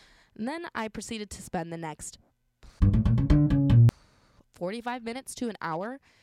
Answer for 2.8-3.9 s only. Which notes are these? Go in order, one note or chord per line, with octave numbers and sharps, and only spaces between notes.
G2
A2
A#2
C#3
D3
C#3
A#2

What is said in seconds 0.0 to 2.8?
And then I proceeded to spend the next